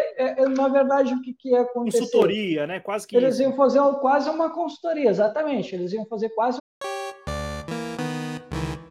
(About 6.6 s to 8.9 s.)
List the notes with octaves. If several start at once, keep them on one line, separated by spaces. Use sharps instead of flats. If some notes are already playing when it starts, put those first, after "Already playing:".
G4 C#5
D2 D5
E3 A#3
D#3 B3
C#2 D#3 E3